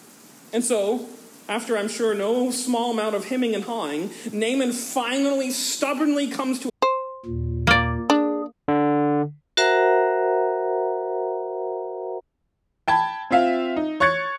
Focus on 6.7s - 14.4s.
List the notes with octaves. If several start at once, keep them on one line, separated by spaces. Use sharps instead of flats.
C5
D#2 A#2
A#3 D5
D4 G#4
D3
F#4 A#4 C5 E5 F#5 A#5
G5 A5 B5 G#6
C4 F4 E5 F5
D#4
C#5 C#6 F#6 G#6 A6 C#7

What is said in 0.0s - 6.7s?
And so after I'm sure no small amount of hemming and hawing, Naaman finally stubbornly comes to